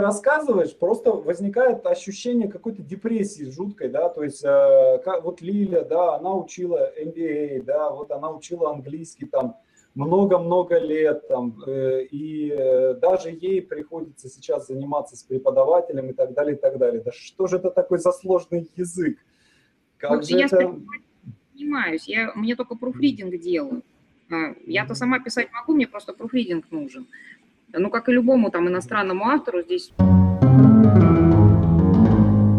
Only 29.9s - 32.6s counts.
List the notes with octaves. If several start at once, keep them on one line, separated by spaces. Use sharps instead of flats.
F#2 F#3
C3 C4
G#3
A2 A3
G#2 G#3
F#3
E2 E3
E2 E3
G#1 G#2
E2
E2
F#2
A1 A2
A2
G#1 G#2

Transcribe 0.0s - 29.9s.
рассказываешь, просто возникает ощущение какой-то депрессии жуткой, да, то есть э, как, вот Лиля, да, она учила MBA, да, вот она учила английский там много-много лет там, э, и э, даже ей приходится сейчас заниматься с преподавателем и так далее, и так далее. Да что же это такой за сложный язык? Как вот же я это... занимаюсь, я, мне только пруфридинг делаю. А, я-то сама писать могу, мне просто пруфридинг нужен. Ну, как и любому там иностранному автору, здесь